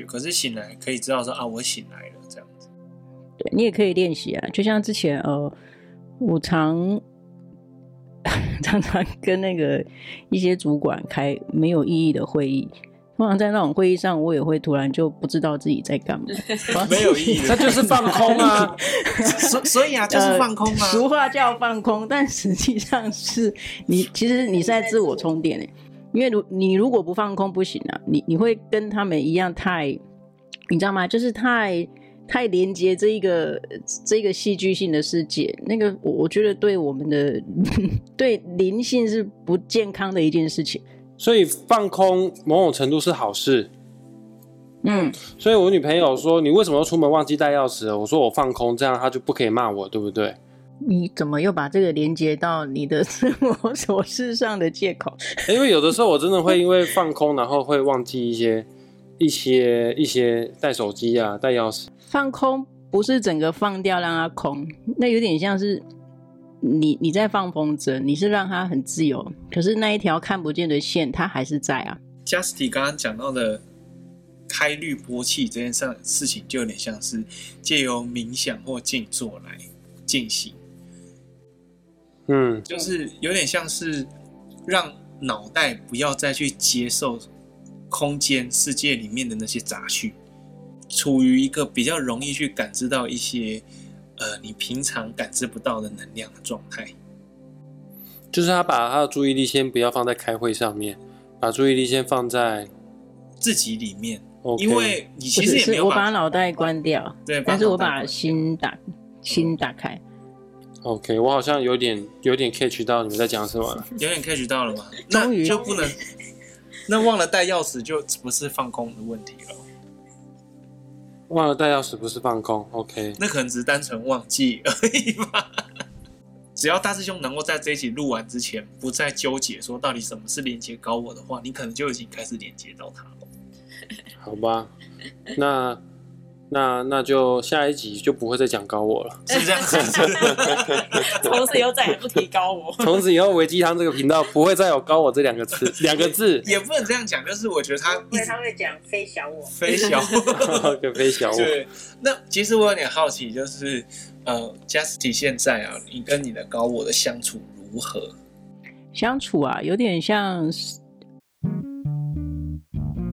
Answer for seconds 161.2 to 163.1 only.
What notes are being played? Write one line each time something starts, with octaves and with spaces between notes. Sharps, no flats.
D#3 F#3 G#3 A#3
C4 C#4
D3
D#2 D4
G1 D2
A#1 A#2 D3 F3